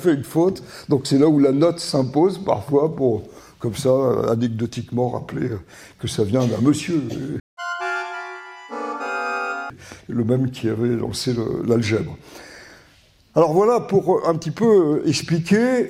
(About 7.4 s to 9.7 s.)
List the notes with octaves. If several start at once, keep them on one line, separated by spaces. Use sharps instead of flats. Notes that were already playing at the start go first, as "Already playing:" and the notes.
F5 C6 F#6
F#4 F5 G#5 A5 D6
B5
A#3 B3 C#4 D4 A4
B3 C#4 G4 F5 D#6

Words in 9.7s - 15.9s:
le même qui avait lancé l'algèbre. Alors voilà pour un petit peu expliquer